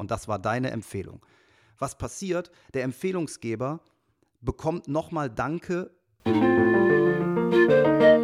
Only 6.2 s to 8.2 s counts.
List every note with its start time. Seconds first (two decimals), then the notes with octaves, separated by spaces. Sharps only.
6.26 A2 F4
6.33 D#4
6.41 C4 F4
6.57 A2
6.74 G3
6.90 D3
7.05 F3
7.20 F3
7.36 A#3
7.52 A#3 F4
7.68 D3 C5
7.85 D#4
8.00 A#3 D#5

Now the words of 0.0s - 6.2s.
Und das war deine Empfehlung. Was passiert? Der Empfehlungsgeber bekommt nochmal Danke,